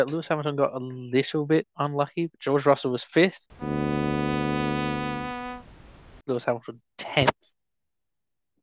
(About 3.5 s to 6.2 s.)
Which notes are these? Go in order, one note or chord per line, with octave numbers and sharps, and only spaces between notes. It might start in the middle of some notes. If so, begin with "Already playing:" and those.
D2 B3